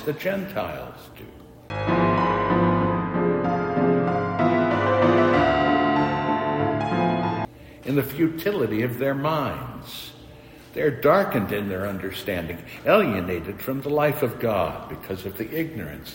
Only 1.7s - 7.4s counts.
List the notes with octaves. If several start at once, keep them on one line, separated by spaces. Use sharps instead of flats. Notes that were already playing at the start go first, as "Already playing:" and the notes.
Already playing: G#1 G#5
G#2 F3 B3 E4
G#1 B5
G#2 F3 B3 E4
F2
C3 F3 G#3 D4
F2 F5
C3 F3 G#3 D4
G#2 F5
E3 B3 F4 E5
G#2 D5
C5
E3 B3 F4 D5
E5
D2 F5
D3 A3
D2 A5
D3 A3
A2 F5
G#5
F3 B3
G#5
A2 A5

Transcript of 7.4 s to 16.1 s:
in the futility of their minds. They're darkened in their understanding, alienated from the life of God because of the ignorance